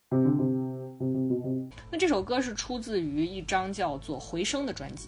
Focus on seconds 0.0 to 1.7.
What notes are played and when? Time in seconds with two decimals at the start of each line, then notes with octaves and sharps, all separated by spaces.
0.11 C3
0.25 D3
0.39 C3
1.00 C3
1.14 C3
1.30 B2
1.44 C3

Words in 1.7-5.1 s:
那这首歌是出自于一张叫做《回声》的专辑。